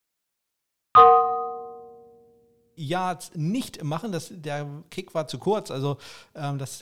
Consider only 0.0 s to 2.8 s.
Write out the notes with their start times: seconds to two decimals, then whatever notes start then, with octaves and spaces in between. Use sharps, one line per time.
0.95 A#4 F#5 C6 D#6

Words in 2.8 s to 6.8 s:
Yards nicht machen. Das, der Kick war zu kurz. Also ähm, das